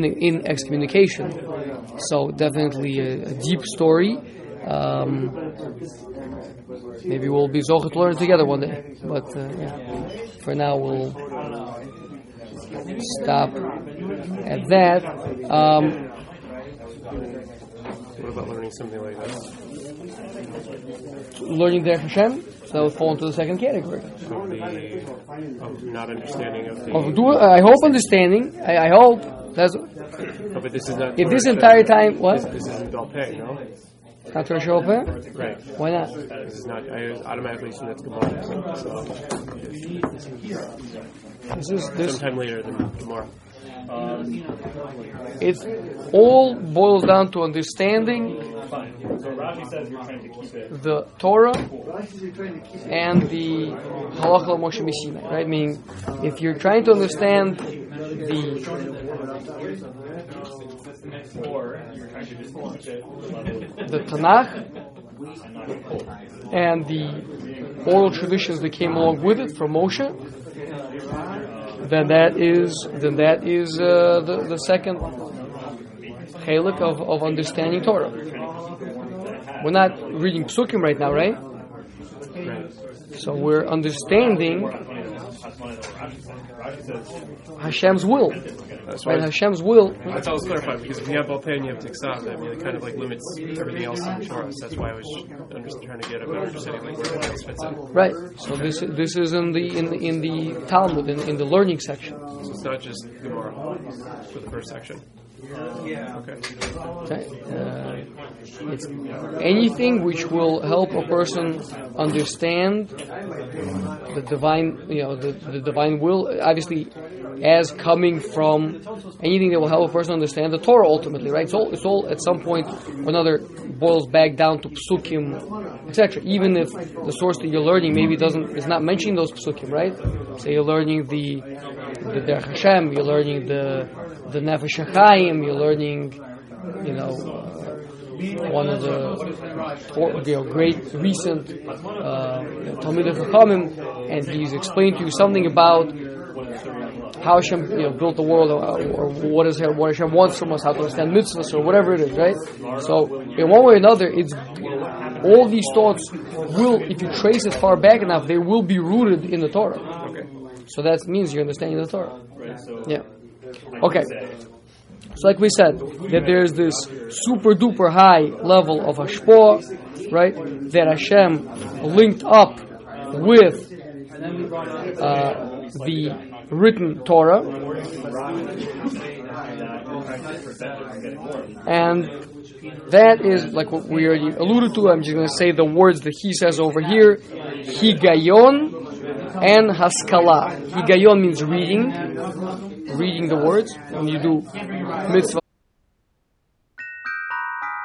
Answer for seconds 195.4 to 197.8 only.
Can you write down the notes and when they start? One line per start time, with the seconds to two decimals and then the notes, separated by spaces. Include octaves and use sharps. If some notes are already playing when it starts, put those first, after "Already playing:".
196.78 F#6 A#6 E7
197.05 D#6 E6 F#6 G6 A#6 D7
197.30 A#5 B5 C#6 D#6 F#6 A#6
197.62 G#5 D#6 F6 B6 D7